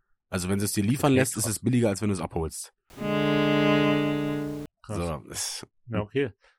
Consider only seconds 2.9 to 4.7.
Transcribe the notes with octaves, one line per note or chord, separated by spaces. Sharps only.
D3 G#3